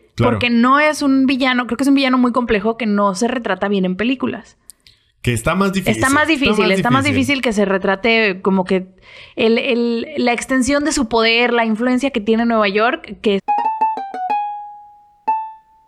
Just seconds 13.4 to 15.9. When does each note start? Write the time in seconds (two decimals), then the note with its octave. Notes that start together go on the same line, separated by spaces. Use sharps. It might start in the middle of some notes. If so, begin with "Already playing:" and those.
13.48 G#5
13.58 A#5
13.65 A5
13.81 A5
13.97 G5
14.14 F#5
14.30 G#5
15.28 A5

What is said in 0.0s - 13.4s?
Claro. Porque no es un villano, creo que es un villano muy complejo que no se retrata bien en películas. Que está más difícil. Está más difícil, está más difícil que se retrate como que el, el- la extensión de su poder, la influencia que tiene en Nueva York, que